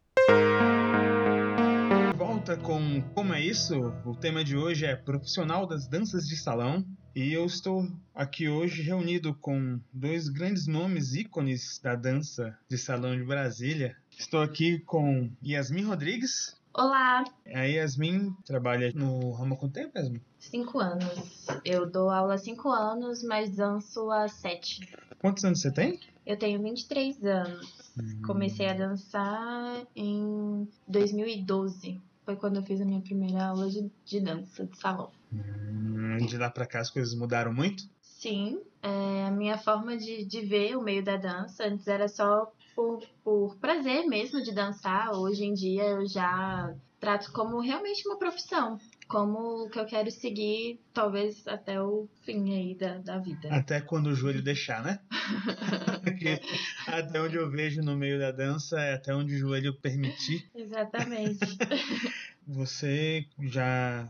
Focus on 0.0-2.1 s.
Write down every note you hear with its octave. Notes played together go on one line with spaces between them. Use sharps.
C5
G#2 A#4
A#3
G#2
G#2
A#3
G3